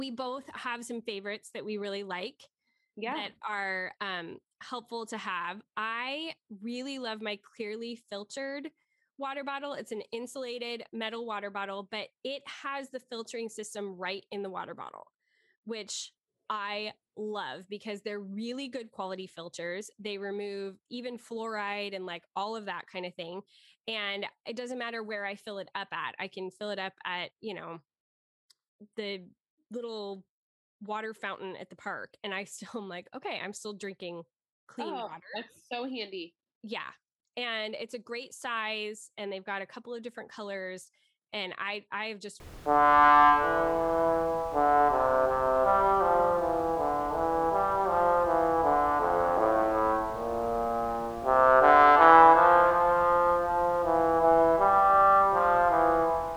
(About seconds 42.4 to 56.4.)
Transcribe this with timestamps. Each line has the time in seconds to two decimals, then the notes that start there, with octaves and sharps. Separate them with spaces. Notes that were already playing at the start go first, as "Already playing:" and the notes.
42.67 D3
43.42 E3
44.54 D3
44.91 C3
45.28 C3
45.66 G3
46.02 F3
46.40 E3
46.78 D3
47.14 E3
47.52 G3
47.89 F3
48.26 E3
48.63 D3
49.01 F2
49.38 A2
50.13 A#2
51.24 C3
51.61 D3
51.99 E3
52.36 F3
52.73 F3
53.47 F3
53.84 E3
54.22 E3
54.59 G3
55.34 F3
55.71 E3